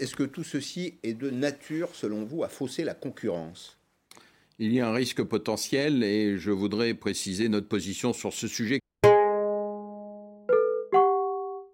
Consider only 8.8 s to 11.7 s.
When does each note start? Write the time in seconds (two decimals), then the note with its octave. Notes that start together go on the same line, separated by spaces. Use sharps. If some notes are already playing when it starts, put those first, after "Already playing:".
9.04 G#3
10.49 A4 B4
10.93 G4 F#5 C#6